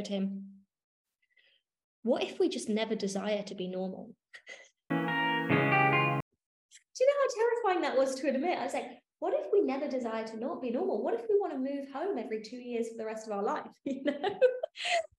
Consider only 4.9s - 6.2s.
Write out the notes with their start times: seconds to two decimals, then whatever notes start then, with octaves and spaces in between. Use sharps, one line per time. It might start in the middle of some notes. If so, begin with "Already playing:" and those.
Already playing: E3 A#3 C#4
5.08 A#4
5.50 C#3 E3 G#3 C#4
5.72 G4
5.93 F4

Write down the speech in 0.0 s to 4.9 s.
to him what if we just never desire to be normal?